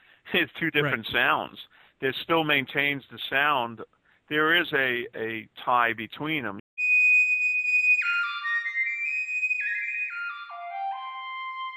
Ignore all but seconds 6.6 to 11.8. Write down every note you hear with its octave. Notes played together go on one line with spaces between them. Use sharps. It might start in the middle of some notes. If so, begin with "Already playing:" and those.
D#7
D#7
D#7
F6
D6
A#6
C7
C7
D7
D#7
G#6
A#6
C7
D7
D#7
F6
D6
F5
G5
C6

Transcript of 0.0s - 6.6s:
It's two different right. sounds. It still maintains the sound. There is a a tie between them.